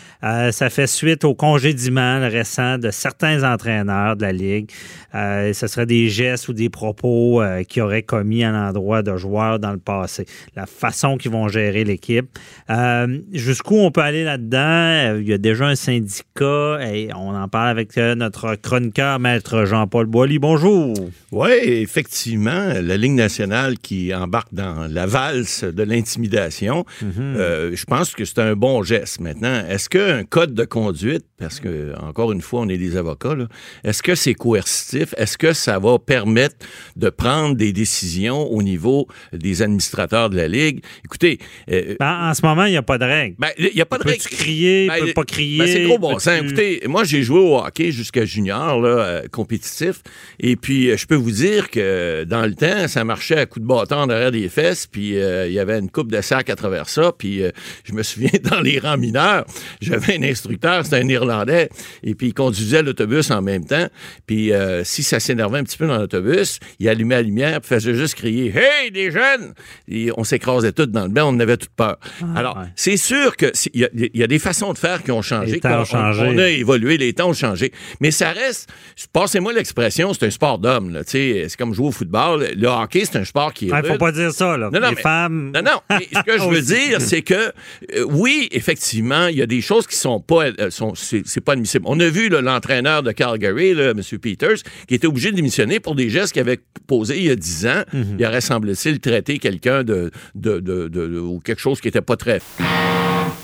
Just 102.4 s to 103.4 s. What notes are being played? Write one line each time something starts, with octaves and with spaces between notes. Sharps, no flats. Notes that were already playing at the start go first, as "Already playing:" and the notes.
F2 D#3